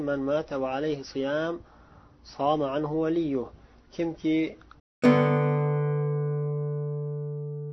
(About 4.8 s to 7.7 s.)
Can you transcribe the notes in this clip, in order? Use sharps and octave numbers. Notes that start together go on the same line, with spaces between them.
D3 B3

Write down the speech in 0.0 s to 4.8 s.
man mata va alayhi siyam soma anhu valiyuh kimki